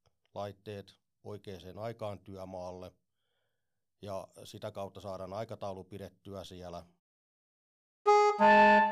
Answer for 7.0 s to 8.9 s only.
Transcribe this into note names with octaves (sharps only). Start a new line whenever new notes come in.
G#4
G#3 A5